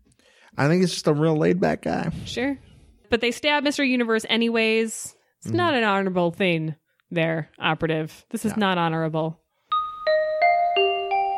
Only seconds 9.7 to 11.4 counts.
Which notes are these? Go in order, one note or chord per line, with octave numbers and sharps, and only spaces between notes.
D#6
D#5
F5
G4
G5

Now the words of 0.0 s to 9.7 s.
I think he's just a real laid back guy. Sure, but they stab Mister Universe anyways. It's not an honorable thing. There, operative. This is not honorable.